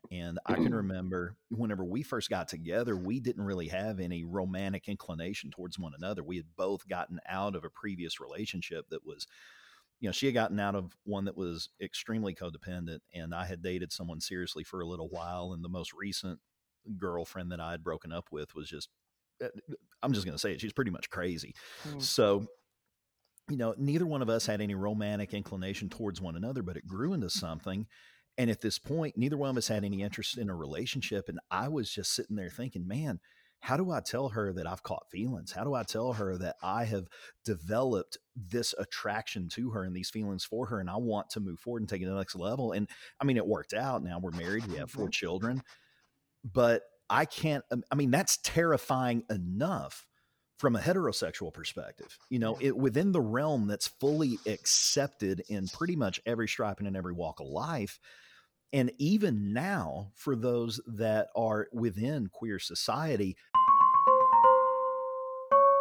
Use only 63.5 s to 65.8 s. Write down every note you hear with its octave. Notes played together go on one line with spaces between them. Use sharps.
C6
C#6
C6
C#6
C5 C6
C6
A#5
C5 C6
C#5 C#6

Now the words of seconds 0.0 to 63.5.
And I can remember whenever we first got together, we didn't really have any romantic inclination towards one another. We had both gotten out of a previous relationship that was, you know, she had gotten out of one that was extremely codependent, and I had dated someone seriously for a little while. And the most recent girlfriend that I had broken up with was just, uh, I'm just going to say it, she's pretty much crazy. Mm. So, you know, neither one of us had any romantic inclination towards one another, but it grew into something. And at this point, neither one of us had any interest in a relationship. And I was just sitting there thinking, man, how do I tell her that I've caught feelings? How do I tell her that I have developed this attraction to her and these feelings for her? And I want to move forward and take it to the next level. And I mean, it worked out. Now we're married, we have four children, but I can't, um, I mean, that's terrifying enough from a heterosexual perspective, you know, it within the realm that's fully accepted in pretty much every stripe and in every walk of life. And even now, for those that are within queer society,